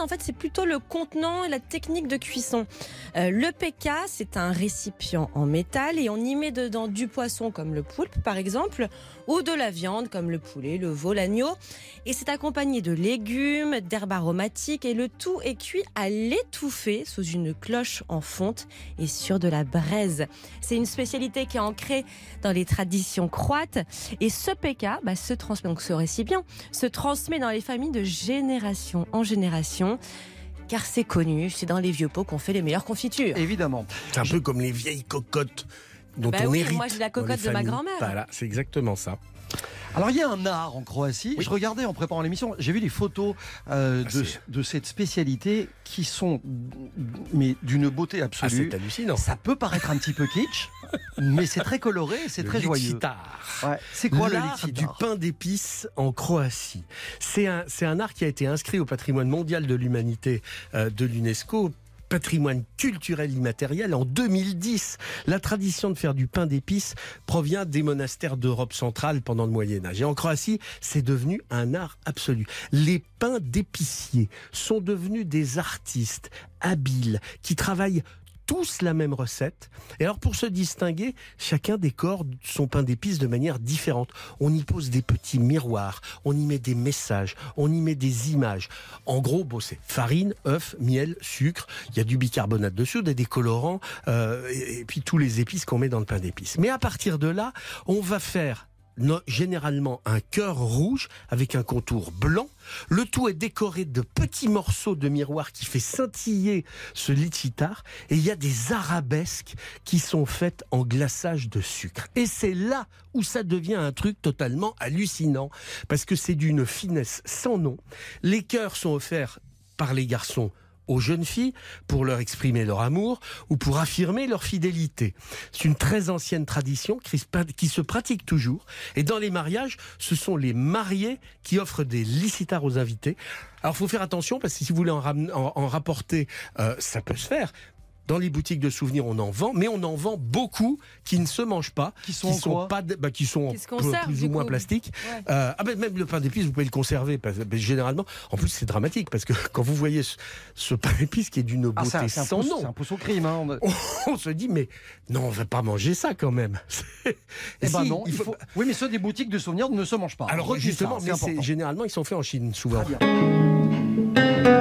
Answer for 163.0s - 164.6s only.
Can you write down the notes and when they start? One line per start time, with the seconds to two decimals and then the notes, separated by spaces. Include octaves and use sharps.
163.01 G#3 C#4
163.21 D#3
163.40 D4
163.59 A2
163.78 A2
163.97 A3
164.16 C#3 C4
164.35 F#2
164.45 B3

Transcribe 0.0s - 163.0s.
En fait, c'est plutôt le contenant et la technique de cuisson. Euh, le PK, c'est un récipient en métal et on y met dedans du poisson comme le poulpe, par exemple, ou de la viande comme le poulet, le veau, l'agneau. Et c'est accompagné de légumes, d'herbes aromatiques et le tout est cuit à l'étouffée sous une cloche en fonte et sur de la braise. C'est une spécialité qui est ancrée dans les traditions croates. Et ce PK, bah, se transmet, donc ce récipient, se transmet dans les familles de génération en génération. Car c'est connu, c'est dans les vieux pots qu'on fait les meilleures confitures. Évidemment. C'est un peu comme les vieilles cocottes dont Bah on oui, hérite. moi, j'ai la cocotte de ma grand-mère. Voilà, c'est exactement ça. Alors il y a un art en Croatie. Je regardais en préparant l'émission, j'ai vu les photos euh, Ah, de, de cette spécialité qui sont mais d'une beauté Ah, absolue. c'est hallucinant. ça peut paraître un petit peu kitsch, mais c'est très coloré, et c'est Le très joyeux. Ouais. C'est quoi le L'art lixitar du pain d'épices en Croatie. C'est un, c'est un art qui a été inscrit au patrimoine mondial de l'humanité euh, de l'UNESCO patrimoine culturel immatériel en 2010. La tradition de faire du pain d'épices provient des monastères d'Europe centrale pendant le Moyen Âge. Et en Croatie, c'est devenu un art absolu. Les pains d'épiciers sont devenus des artistes habiles qui travaillent tous la même recette. Et alors pour se distinguer, chacun décore son pain d'épices de manière différente. On y pose des petits miroirs, on y met des messages, on y met des images. En gros, bon, c'est farine, œuf, miel, sucre. Il y a du bicarbonate de soude et des colorants, euh, et, et puis tous les épices qu'on met dans le pain d'épices. Mais à partir de là, on va faire généralement un cœur rouge avec un contour blanc. Le tout est décoré de petits morceaux de miroir qui fait scintiller ce lititar. Et il y a des arabesques qui sont faites en glaçage de sucre. Et c'est là où ça devient un truc totalement hallucinant. Parce que c'est d'une finesse sans nom. Les cœurs sont offerts par les garçons aux jeunes filles pour leur exprimer leur amour ou pour affirmer leur fidélité. C'est une très ancienne tradition qui se- pratique toujours. Et dans les mariages, ce sont les mariés qui offrent des licitars aux invités. Alors, faut faire attention parce que si vous voulez en rapporter, euh, ça peut se faire. Dans les boutiques de souvenirs, on en vend, mais on en vend beaucoup qui ne se mangent pas, Qui sont en quoi pas, de- bah, qui sont Qui conservent, plus ou moins coup. plastique. Ouais. Euh, ah ben même le pain d'épices, vous pouvez le conserver parce, généralement. En plus, c'est dramatique parce que quand vous voyez ce, ce pain d'épices qui est d'une Ah, beauté ça, un, sans pouce- nom, c'est un pouce au crime. hein. on se dit mais non, on va pas manger ça quand même. Eh ben Si, non, il faut... Oui, mais ceux des boutiques de souvenirs ne se mangent pas. Alors justement, ça, mais généralement ils sont faits en Chine souvent.